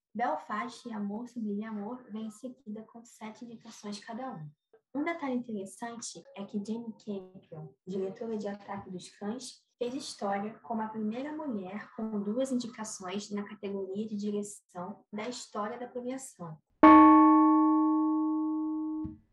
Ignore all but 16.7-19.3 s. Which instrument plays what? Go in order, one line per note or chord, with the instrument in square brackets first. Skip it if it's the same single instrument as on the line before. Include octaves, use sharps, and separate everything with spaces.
[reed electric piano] D#4 A5 C#6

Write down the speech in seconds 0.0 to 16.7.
Belfast e Amor Sublime Amor vem em seguida com sete indicações cada um. Um detalhe interessante é que Jane Campion, diretora de Ataque dos Cães, fez história como a primeira mulher com duas indicações na categoria de direção da história da premiação.